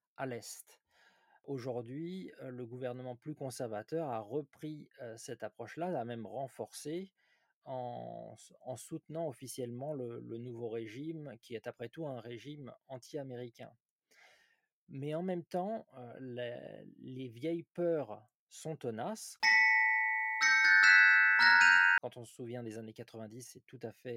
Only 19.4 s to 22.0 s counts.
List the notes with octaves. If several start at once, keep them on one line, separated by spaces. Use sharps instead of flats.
A5 A#6 B6 C#7
E6 G6 A#6 C#7
F#6 G6 A6
E6 F#6 G#6 B6 E7
A#5 F6 F#6 G#6 A#6
G6 D#7 F7